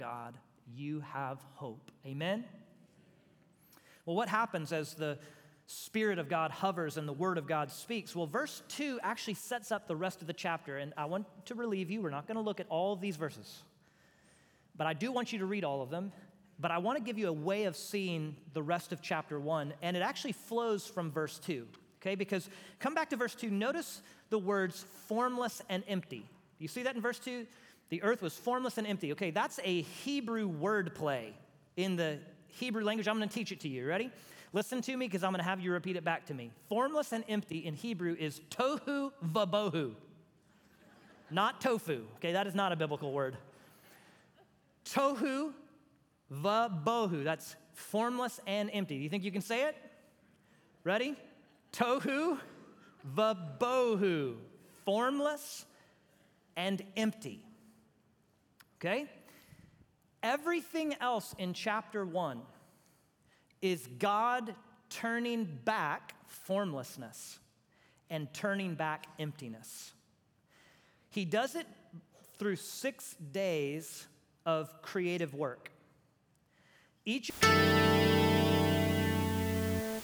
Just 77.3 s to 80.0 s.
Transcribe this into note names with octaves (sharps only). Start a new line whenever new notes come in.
F#2 D#3 G3 A3 A4